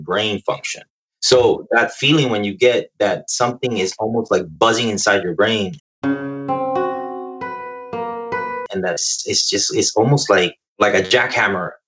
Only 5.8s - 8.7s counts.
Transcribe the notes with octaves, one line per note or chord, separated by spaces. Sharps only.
C#3
C4
F#4
B4
A#3
B4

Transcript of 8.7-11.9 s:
and that's it's just it's almost like like a jackhammer